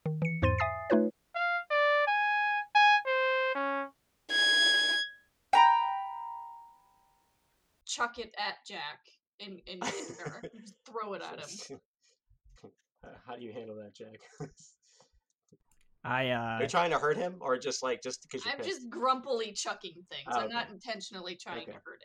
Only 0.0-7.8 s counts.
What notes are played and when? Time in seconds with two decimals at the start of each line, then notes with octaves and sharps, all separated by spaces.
0.06 D#3
0.22 E3 C#7
0.42 E2 G#2 C5 C6 A6 D#7
0.58 E5 G#5 D#6 A6 C7
0.90 A3 D#4 F4 B4 C#5
1.35 F5
1.71 D5
2.08 G#5
2.75 G#5
3.07 C5
3.55 C#4
4.32 G#6
5.53 G5 A#5 B5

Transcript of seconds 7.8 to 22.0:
chuck it at Jack anger. just throw it at him. How do you handle that, Jack? I Are uh you trying to hurt him, or just like just because you're I'm pissed? just grumpily chucking things. Oh, I'm okay. not intentionally trying to hurt